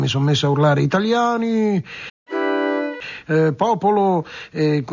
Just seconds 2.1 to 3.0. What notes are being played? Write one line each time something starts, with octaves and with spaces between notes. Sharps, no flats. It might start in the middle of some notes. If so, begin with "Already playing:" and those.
D4 E4 G4 B4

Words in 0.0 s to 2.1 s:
mi sono messo a urlare italiani,